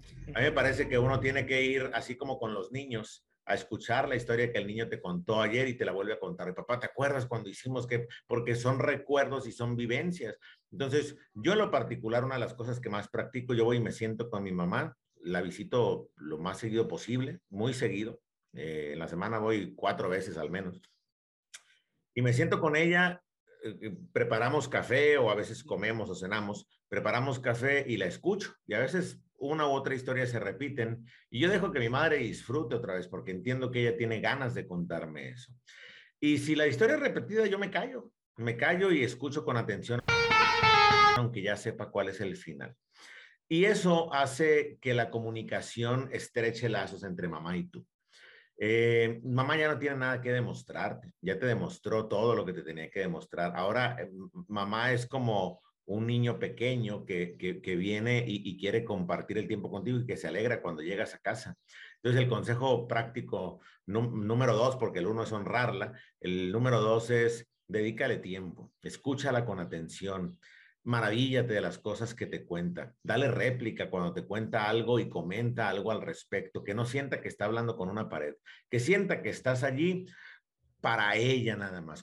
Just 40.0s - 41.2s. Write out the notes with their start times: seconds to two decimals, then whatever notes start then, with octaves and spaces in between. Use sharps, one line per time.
40.09 A#4
40.31 A4
40.42 A#4
40.63 A4
40.74 G#4
40.91 G#4